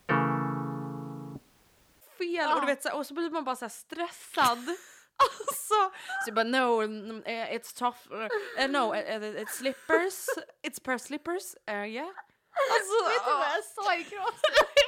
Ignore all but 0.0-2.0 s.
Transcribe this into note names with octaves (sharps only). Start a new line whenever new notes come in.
C#3 E3 A3 A4 A#4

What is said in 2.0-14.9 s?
fel och, du vet, så här, och så blir man bara så stressad. Alltså, så jag bara no, eh, it's tough, uh, no, eh, it's slippers, it's per slippers, uh, yeah. Alltså, Vet du vad jag sa i gråten?